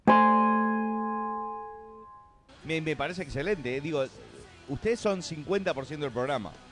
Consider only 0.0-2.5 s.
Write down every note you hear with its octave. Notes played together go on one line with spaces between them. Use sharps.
A3 C5 D5 G#5 C6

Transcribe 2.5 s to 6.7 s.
Me, me parece excelente. eh. Digo, ustedes son 50% del programa.